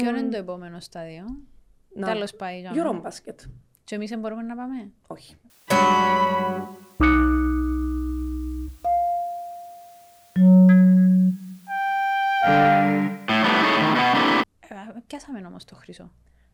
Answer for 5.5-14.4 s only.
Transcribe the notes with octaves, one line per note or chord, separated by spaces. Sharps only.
G2 F#3 G#3 D4 F#4 B5
B1 D#4 D6 D#6 F#6 C#7
F5
F#3
G#6
G5
D3 G3 A#4 F5
A2
A2 G3 A3 B3
D#4 E4 G#4 A4 C#5
A2 D#3
B2 B3
A3 A#3 C4 D4 E4 G4